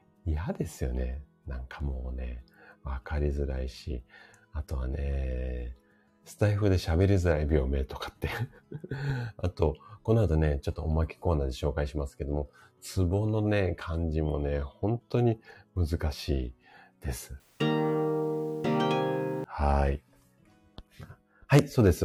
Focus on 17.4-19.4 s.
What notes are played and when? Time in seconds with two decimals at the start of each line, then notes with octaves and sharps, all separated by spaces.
17.60 D#3 G3 A#3 A#5
18.64 C3 D#3 G3 A#3
18.80 G5
18.91 G#5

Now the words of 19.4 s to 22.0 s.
はい。はい、そうです。